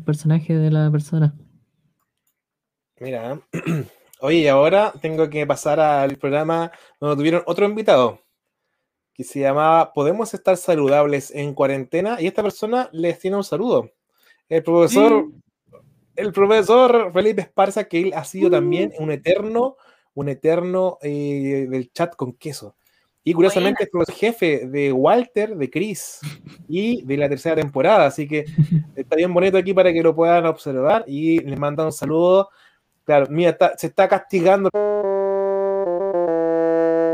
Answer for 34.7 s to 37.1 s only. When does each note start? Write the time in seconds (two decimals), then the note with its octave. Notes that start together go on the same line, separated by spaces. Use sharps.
34.74 G#3
35.03 G3
35.86 F3
35.99 G3
36.13 F3
36.27 E3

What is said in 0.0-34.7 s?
personaje de la persona. Mira, oye, y ahora tengo que pasar al programa donde tuvieron otro invitado que se llamaba ¿Podemos estar saludables en cuarentena? Y esta persona les tiene un saludo. El profesor, el profesor Felipe Esparza, que él ha sido también un eterno un eterno eh, del chat con queso. Y curiosamente es el jefe de Walter, de Chris y de la tercera temporada. Así que está bien bonito aquí para que lo puedan observar. Y les manda un saludo. Claro, mira, se está castigando